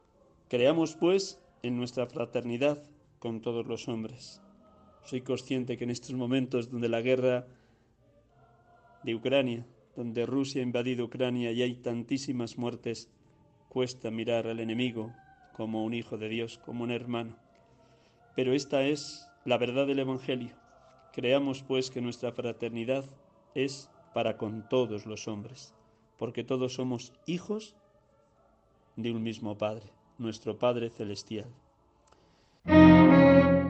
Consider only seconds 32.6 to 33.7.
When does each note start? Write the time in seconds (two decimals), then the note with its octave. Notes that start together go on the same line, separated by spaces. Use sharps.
32.68 F2 C3 F3 D#4
33.10 C#4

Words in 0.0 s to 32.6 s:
Creamos, pues, en nuestra fraternidad con todos los hombres. Soy consciente que en estos momentos donde la guerra de Ucrania, donde Rusia ha invadido Ucrania y hay tantísimas muertes, cuesta mirar al enemigo como un hijo de Dios, como un hermano. Pero esta es la verdad del Evangelio. Creamos pues que nuestra fraternidad es para con todos los hombres, porque todos somos hijos de un mismo Padre, nuestro Padre Celestial.